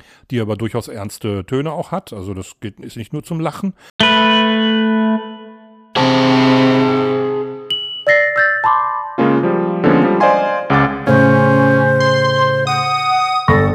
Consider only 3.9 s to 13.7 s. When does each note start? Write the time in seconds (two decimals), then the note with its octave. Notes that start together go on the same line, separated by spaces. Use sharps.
4.01 A3 B4
5.96 C3 G#4 C5 A5
7.70 F#7
8.07 D5 E6 A6 A#6 C7
8.36 E6 G6 A6
8.64 A5 B5 C6 D6
9.18 C#3 G#3 A#3 C#4 F4
9.43 F3 G3
9.84 D3 F3 G#3 A#3 B3 C#4
10.03 F3 G3
10.20 C5 D5 D#5 F5 G#5 C6
10.70 C#2 C#3 F#5 D6 A6
11.07 A2 C#3 C#4 C5
12.00 C6
12.67 F#5 D#6
13.48 G1 A4 C#6 A#6